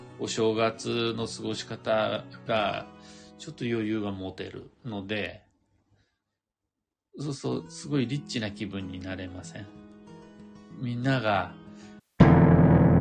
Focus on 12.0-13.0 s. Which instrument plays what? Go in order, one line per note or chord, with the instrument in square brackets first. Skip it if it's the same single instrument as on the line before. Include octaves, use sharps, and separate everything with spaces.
[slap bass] E1 F2 D3 E3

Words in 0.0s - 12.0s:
お正月の過ごし方が、ちょっと余裕が持てるので、そうそう、すごいリッチな気分になれません？みんなが、